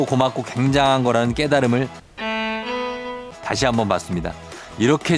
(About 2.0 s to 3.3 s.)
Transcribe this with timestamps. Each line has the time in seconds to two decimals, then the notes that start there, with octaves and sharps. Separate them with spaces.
2.18 A3
2.64 B3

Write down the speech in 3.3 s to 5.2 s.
다시 한번 봤습니다. 이렇게